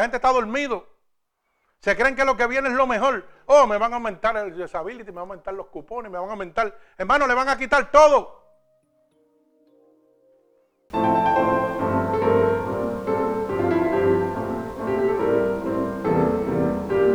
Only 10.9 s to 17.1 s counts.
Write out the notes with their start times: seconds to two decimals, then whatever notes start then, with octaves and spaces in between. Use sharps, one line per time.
10.93 A2 F3 A3 C4 A5
11.04 G5
11.15 A5
11.26 G5
11.36 A2 F3 A3 C4 C5
11.79 G2 F3 A3 C4
12.13 A4
12.22 G2 F3 A3 C4 A#4
12.65 A#2 G3 C4
13.07 A#2 G3 C4 A4
13.49 G2 F3 C4 G4
13.59 F4
13.71 E4
13.81 F4
13.92 G2 F3 C4 G4
14.34 A#2 A3 C4
14.76 A#2 A3 C4
14.87 G4
14.99 G4
15.08 A4
15.19 A2 G3 C4 A#4
15.61 A2 G3 C4
16.05 E2 C3 G3 A#3 A4
16.47 E2 C3 G3 A#3
16.89 A#2 G3 A#3 G4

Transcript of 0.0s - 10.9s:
gente está dormido. Se creen que lo que viene es lo mejor. Oh, me van a aumentar el disability, me van a aumentar los cupones, me van a aumentar. Hermano, le van a quitar todo.